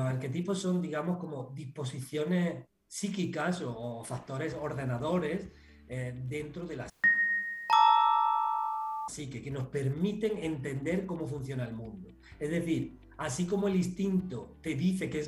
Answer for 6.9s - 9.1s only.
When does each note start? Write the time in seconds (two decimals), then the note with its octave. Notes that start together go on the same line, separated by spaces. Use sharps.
7.04 A#6
7.70 A5 A#5 D6 E6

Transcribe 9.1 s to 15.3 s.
psique, que nos permiten entender cómo funciona el mundo. Es decir, así como el instinto te dice qué es